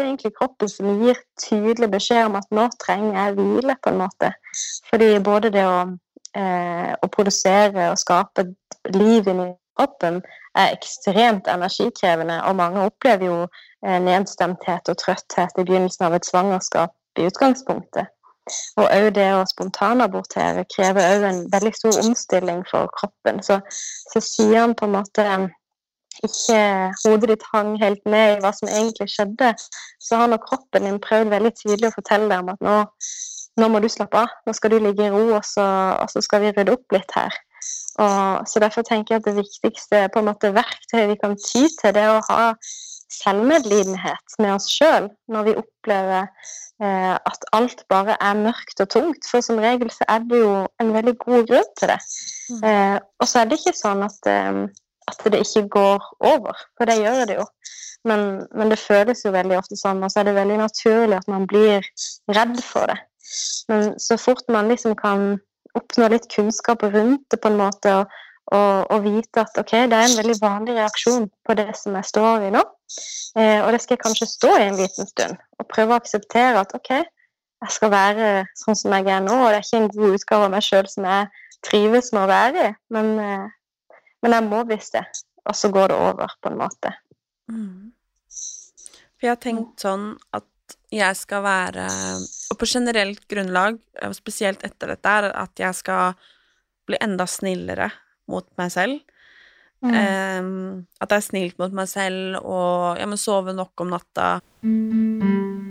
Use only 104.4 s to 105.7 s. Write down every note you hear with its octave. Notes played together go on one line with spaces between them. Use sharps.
A3
A3
G3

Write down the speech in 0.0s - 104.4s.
det egentlig kroppen som gir tydelig beskjed om at nå trenger jeg hvile, på en måte. Fordi både det å, eh, å produsere og skape liv inni kroppen er ekstremt energikrevende, og mange opplever jo eh, nedstemthet og trøtthet i begynnelsen av et svangerskap i utgangspunktet. Og òg det å spontanabortere krever òg en veldig stor omstilling for kroppen. Så, så sier han på en måte ikke hodet ditt hang helt med i hva som egentlig skjedde, så har nok kroppen din prøvd veldig tydelig å fortelle deg om at nå, nå må du slappe av, nå skal du ligge i ro, og så, og så skal vi rydde opp litt her. Og, så Derfor tenker jeg at det viktigste på en måte verktøyet vi kan ty til, det er å ha selvmedlidenhet med oss sjøl når vi opplever eh, at alt bare er mørkt og tungt. For som regel så er det jo en veldig god grunn til det. Mm. Eh, og så er det ikke sånn at, eh, at, det ikke går over, for det gjør det jo. Men, men, det føles jo veldig ofte sånn, og så er det veldig naturlig at man blir redd for det. Men så fort man liksom kan oppnå litt kunnskap rundt det på en måte, og, og, og, vite at ok, det er en veldig vanlig reaksjon på det som jeg står i nå. Eh, og det skal jeg kanskje stå i en liten stund, og prøve å akseptere at ok, jeg skal være sånn som jeg er nå, og det er ikke en god utgave av meg sjøl som jeg trives med å være i, men, eh, men jeg må visst det. Og så går det over, på en måte. Mm. For jeg har tenkt sånn at jeg skal være Og på generelt grunnlag, spesielt etter dette, er at jeg skal bli enda snillere mot meg selv. Mm. Um, at jeg er snilt mot meg selv og ja, men sove nok om natta,